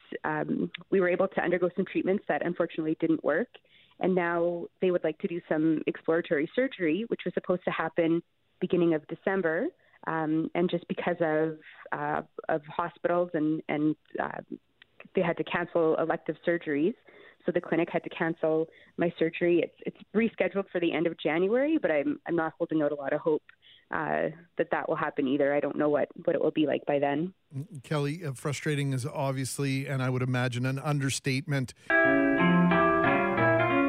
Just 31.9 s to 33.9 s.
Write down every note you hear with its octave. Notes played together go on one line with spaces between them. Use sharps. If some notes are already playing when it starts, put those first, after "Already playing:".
Already playing: E4 G4
C#3
F3 C4
E2 E4 G4
C#3 G3 C#4 F4
A#2 E4
F4
C#4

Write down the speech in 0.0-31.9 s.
um, we were able to undergo some treatments that unfortunately didn't work. And now they would like to do some exploratory surgery, which was supposed to happen beginning of December. Um, and just because of uh, of hospitals and and uh, they had to cancel elective surgeries, so the clinic had to cancel my surgery. It's it's rescheduled for the end of January, but I'm I'm not holding out a lot of hope uh, that that will happen either. I don't know what what it will be like by then. Kelly, uh, frustrating is obviously, and I would imagine an understatement